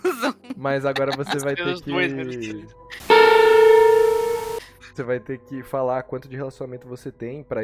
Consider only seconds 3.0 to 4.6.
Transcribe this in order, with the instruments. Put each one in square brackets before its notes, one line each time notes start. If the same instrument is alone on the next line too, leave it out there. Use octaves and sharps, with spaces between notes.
[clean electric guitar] A4 A#4